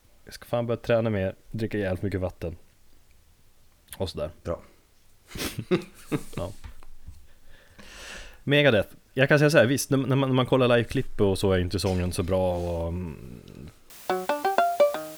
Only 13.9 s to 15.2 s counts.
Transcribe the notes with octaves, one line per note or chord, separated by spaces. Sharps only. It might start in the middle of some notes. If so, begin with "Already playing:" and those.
F#3
D4
G4
F5
D5
D#3